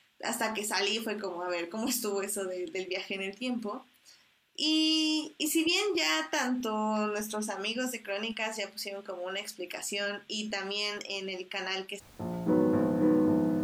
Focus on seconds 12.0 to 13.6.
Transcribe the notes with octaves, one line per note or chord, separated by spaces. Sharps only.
A#1
G#2 D#3 F#3 B3
A#1
G#2 D#3 F#3 B3
A#1